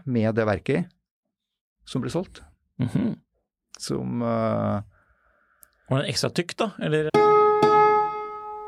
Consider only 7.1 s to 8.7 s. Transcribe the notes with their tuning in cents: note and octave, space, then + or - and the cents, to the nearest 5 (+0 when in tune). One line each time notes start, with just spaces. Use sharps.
G#4 +25
G#4 +35